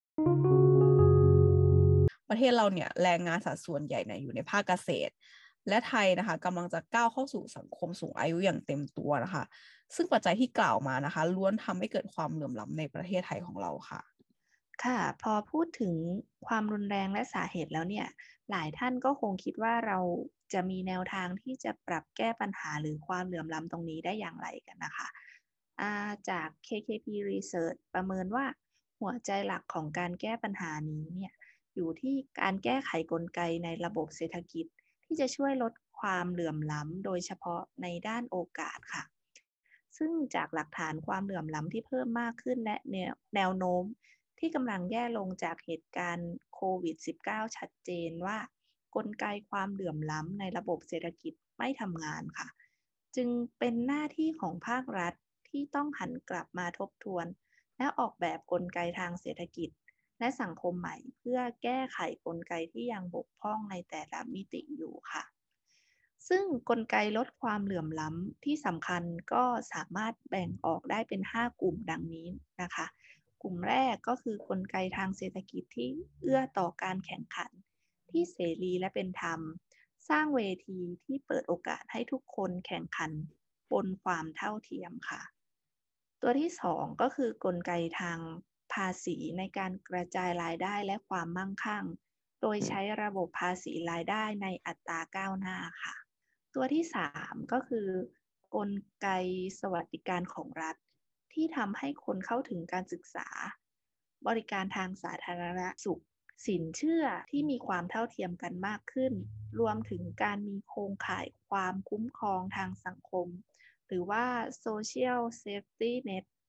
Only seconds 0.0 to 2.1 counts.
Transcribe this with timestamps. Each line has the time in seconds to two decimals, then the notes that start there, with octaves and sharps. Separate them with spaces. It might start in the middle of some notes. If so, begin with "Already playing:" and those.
0.18 D#4
0.26 C#3 F4
0.44 F#4
0.51 C#3
0.75 C#3
0.81 G#4
0.99 F#2 G#4
1.23 F#2
1.47 C#3
1.72 F#2